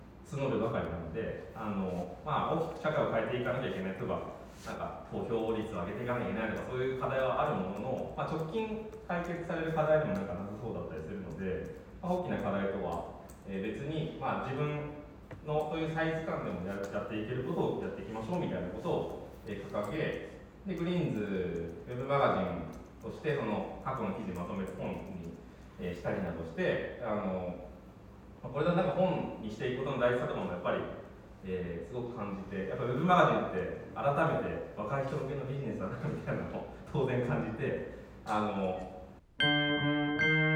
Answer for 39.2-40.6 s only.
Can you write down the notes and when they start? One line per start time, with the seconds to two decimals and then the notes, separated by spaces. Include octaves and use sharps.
39.40 D3 G6 C7 G7
39.79 D3
40.19 D#3 G6 C7 G7